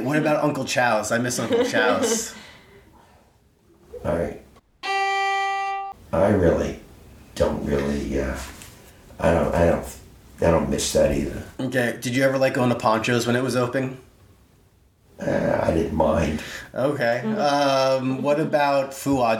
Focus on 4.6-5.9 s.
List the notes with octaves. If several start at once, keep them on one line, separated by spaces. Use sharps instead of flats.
G4